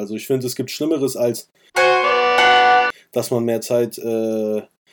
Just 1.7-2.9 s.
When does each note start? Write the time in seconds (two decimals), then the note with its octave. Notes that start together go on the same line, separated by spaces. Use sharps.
1.76 F#4 C5 G#5 C#6
2.04 B3 D5
2.38 D4 F#4 F#5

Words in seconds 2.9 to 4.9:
dass man mehr Zeit äh,